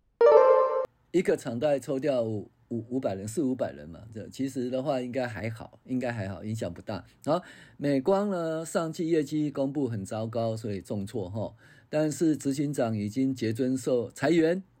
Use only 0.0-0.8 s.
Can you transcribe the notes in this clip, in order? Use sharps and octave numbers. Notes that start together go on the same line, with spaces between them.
A#4
D5
A4
C5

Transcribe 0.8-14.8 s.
一个厂大概抽掉。五五百人，四五百人嘛，这其实的话应该还好，应该还好，影响不大。好，美光呢，上季业绩公布很糟糕，所以重挫哈。但是执行长已经结尊受裁员